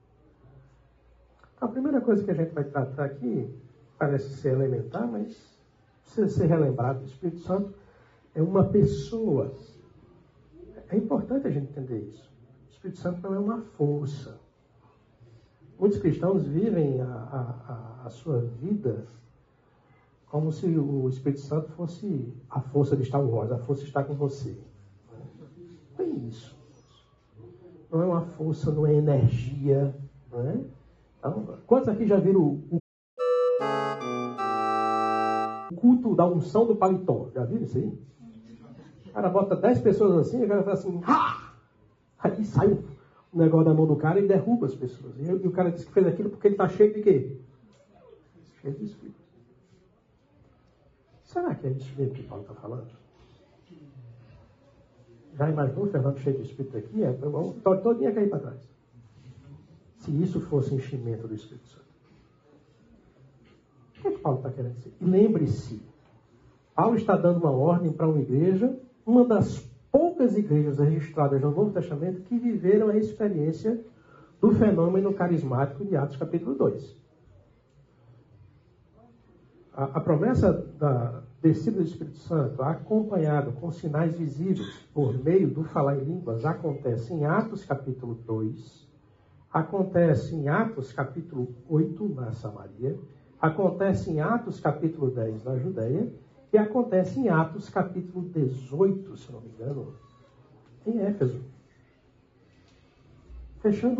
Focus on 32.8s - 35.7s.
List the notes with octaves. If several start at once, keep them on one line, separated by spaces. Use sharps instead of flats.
B4 D5 E6
C#3 A3 G#4
B2 D6
A2 G4 E6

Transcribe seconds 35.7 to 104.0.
culto da unção do paletó? Já viram isso aí? Cara bota 10 pessoas assim, o cara fala assim, ha! Aí sai o negócio da mão do cara e derruba as pessoas. E, o cara diz que fez aquilo porque ele está cheio de quê? cheio do Espírito. Será que é isso mesmo que Paulo está falando? Já imaginou o Fernando cheio de espírito aqui? É, o todo ia cair para trás. Se isso fosse enchimento do Espírito Santo. O que, é que Paulo está querendo dizer? E lembre-se, Paulo está dando uma ordem para uma igreja, uma das poucas igrejas registradas no Novo Testamento que viveram a experiência do fenômeno carismático de Atos capítulo 2. A, a promessa da descida do Espírito Santo, acompanhado com sinais visíveis por meio do falar em línguas, acontece em Atos capítulo 2, acontece em Atos capítulo 8 na Samaria, acontece em Atos capítulo 10 na Judéia e acontece em Atos capítulo 18, se não me engano, em Éfeso. Fechando